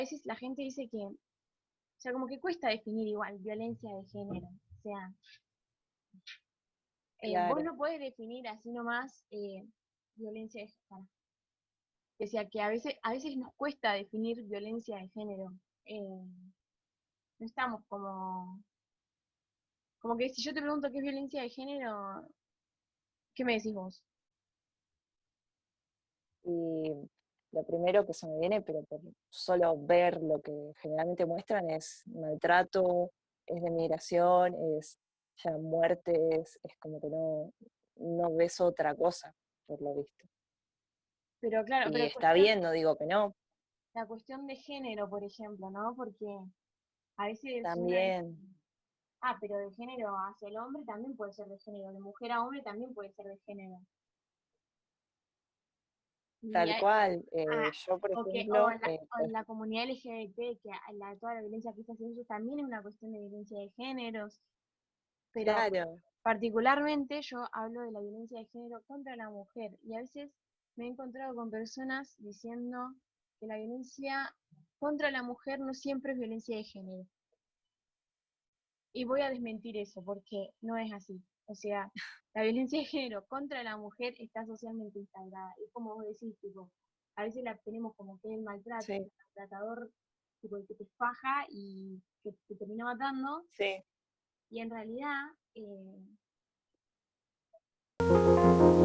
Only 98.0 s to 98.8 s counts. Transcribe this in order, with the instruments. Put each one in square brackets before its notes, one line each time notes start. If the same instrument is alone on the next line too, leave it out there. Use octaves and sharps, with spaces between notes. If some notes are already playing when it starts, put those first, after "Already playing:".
Already playing: [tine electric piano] F2 A#4
F3 G#4
F3
F4
F2
F3 D#4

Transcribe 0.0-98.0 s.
veces la gente dice que, o sea, como que cuesta definir igual violencia de género, o sea, vos no puedes definir así nomás violencia de género. Decía que a veces, a veces nos cuesta definir violencia de género. eh, no estamos como, como que si yo te pregunto qué es violencia de género, ¿qué me decís vos? Y lo primero que se me viene, pero por solo ver lo que generalmente muestran, es maltrato, es denigración, es ya muertes, es como que no, no ves otra cosa, por lo visto. Pero claro, y pero está bien, no digo que no. La cuestión de género, por ejemplo, ¿no? Porque a veces... También. Ah, pero de género hacia el hombre también puede ser de género, de mujer a hombre también puede ser de género. Tal cual. Eh, ah, yo, por ejemplo. en, la, eh, en, la, comunidad LGBT, que la, toda la violencia que está haciendo también es una cuestión de violencia de géneros. Pero claro. Particularmente yo hablo de la violencia de género contra la mujer. Y a veces me he encontrado con personas diciendo que la violencia contra la mujer no siempre es violencia de género. Y voy a desmentir eso, porque no es así. O sea, la violencia de género contra la mujer está socialmente instalada. Y como vos decís, tipo, a veces la tenemos como que el maltrato, el maltratador, tipo, el que te faja y que te termina matando. Sí. Y en realidad... Eh,